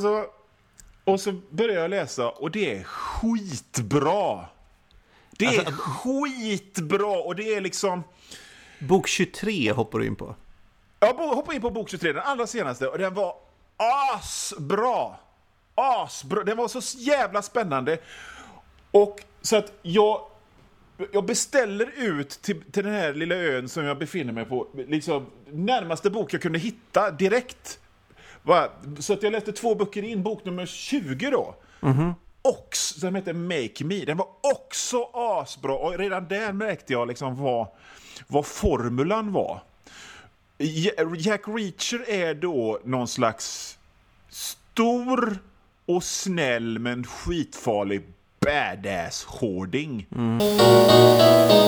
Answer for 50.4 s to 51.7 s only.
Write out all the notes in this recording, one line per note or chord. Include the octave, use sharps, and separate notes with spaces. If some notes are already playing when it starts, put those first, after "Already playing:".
Already playing: G#3
A#2 F#4 A#4
A#2 D#4 F#4
B3 E4
G#3 D#4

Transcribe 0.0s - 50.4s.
så, och så började jag läsa och det är skitbra. Det är Alltså- skitbra och det är liksom... Bok 23 hoppar du in på. Jag hoppade in på bok 23, den allra senaste, och den var asbra! Asbra! Den var så jävla spännande. Och så att jag, jag beställer ut till, till den här lilla ön som jag befinner mig på, liksom närmaste bok jag kunde hitta direkt. Så att jag läste två böcker in, bok nummer 20 då. Ox, som heter Make Me. Den var också asbra och redan där märkte jag liksom vad, vad formulan var. Jack Reacher är då någon slags stor och snäll men skitfarlig badass-hårding.